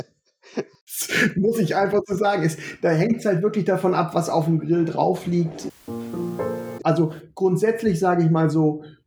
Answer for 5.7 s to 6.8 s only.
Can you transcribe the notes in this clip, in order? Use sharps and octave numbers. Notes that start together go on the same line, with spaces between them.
A#2
F3
A#2 A4 C5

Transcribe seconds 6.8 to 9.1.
Also grundsätzlich sage ich mal so,